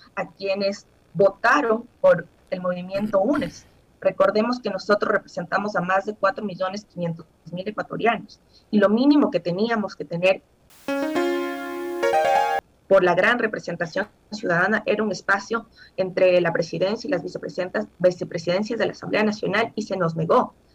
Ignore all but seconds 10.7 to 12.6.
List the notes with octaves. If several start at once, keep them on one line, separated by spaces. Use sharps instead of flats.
C#4
D#4
C#4 F4
A#4 C#5
D#5 G5
C#5 F5
F5 G#5